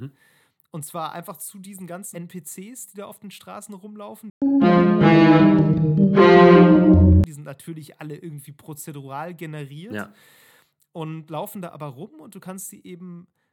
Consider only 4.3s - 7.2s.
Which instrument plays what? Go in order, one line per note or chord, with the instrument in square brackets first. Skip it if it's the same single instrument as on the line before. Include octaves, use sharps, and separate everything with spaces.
[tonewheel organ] C#4
[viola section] F3 [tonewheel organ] G#3
[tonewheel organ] G#3
[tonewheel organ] D#3 [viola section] E3
[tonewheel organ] D#4
G3
D#3
D#3
G3
[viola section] F3 [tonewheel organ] G4
[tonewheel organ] F#3
D#4
F#3
F2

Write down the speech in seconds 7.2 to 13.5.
Die sind natürlich alle irgendwie prozedural generiert ja. und laufen da aber rum und du kannst die eben